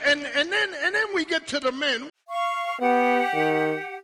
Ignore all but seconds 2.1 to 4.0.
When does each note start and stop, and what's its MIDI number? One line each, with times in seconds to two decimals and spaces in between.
2.29 2.78 77
2.29 2.78 85
2.80 3.21 59
2.80 3.96 67
2.80 3.96 78
3.34 3.75 51